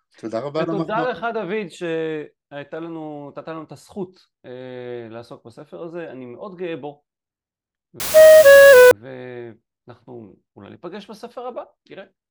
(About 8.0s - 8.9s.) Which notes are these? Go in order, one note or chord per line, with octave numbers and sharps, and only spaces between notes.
D#5
C#5
B4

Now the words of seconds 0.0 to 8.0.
תודה רבה על המחמאות. ותודה לך דוד שהייתה לנו, נתת לנו את הזכות אה, לעסוק בספר הזה, אני מאוד גאה בו,